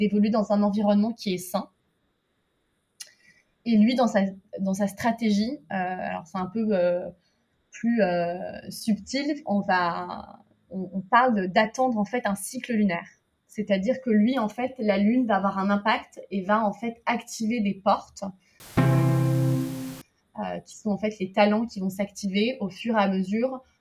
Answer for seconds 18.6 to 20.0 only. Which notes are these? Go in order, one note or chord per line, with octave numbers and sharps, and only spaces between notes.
C3 E3 C4